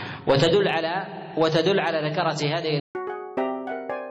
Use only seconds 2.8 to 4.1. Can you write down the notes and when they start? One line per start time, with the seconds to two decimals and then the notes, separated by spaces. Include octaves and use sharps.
2.95 F#4
3.07 G#4 F#5
3.37 C4 G4 D5 E5 G5 A#5
3.67 A#4 E5 F#5
3.89 C5 D5 G5 G#5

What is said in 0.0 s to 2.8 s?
وتدل على وتدل على نكرة هذه